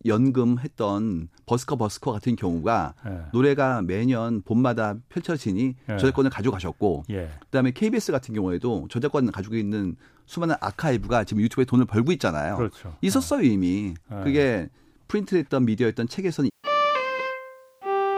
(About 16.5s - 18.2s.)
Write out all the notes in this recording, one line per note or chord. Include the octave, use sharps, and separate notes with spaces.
D5
C5
G4